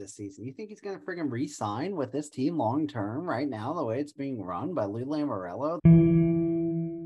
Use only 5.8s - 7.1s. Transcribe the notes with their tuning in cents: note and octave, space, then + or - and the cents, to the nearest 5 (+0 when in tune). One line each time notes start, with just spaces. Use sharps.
E3 +20